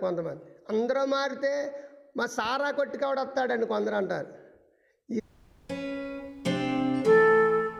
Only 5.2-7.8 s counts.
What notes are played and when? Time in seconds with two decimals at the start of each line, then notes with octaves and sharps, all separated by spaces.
5.69 C#4 B4
6.45 C3 C4 D4
7.05 E3 A3 A4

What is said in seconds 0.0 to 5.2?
కొంతమంది. అందరూ మారితే మా సారా కొట్టుకావిడ వస్తాడండి కొందరు అంటారు. ఈ